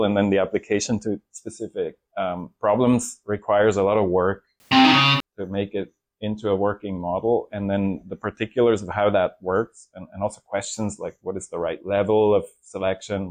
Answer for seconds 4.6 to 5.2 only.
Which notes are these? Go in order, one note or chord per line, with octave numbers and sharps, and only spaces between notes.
C3
D#3
C#3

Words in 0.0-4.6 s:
And then the application to specific um, problems requires a lot of work